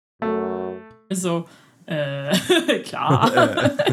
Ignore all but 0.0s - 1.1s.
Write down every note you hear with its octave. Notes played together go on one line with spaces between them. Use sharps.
F#2 A3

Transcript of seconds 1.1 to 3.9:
Ich so, äh, klar.